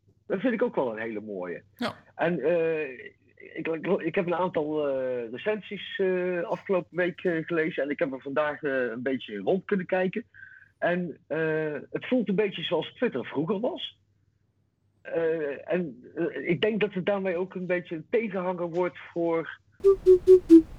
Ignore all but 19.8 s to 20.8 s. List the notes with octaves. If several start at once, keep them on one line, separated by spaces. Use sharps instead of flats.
G4
F#4
F#4
E4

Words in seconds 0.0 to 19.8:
Dat vind ik ook wel een hele mooie. Ja. En ik, ik, heb een aantal uh, recensies uh, afgelopen week uh, gelezen en ik heb er vandaag een beetje rond kunnen kijken. En het voelt een beetje zoals Twitter vroeger was. en ik denk dat het daarmee ook een beetje een tegenhanger wordt voor